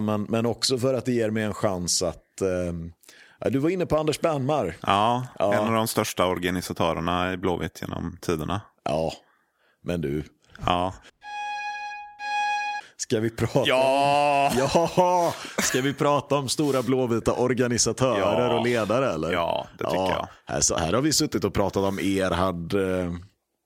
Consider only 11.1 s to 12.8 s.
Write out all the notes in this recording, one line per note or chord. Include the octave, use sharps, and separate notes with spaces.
G#5
G#5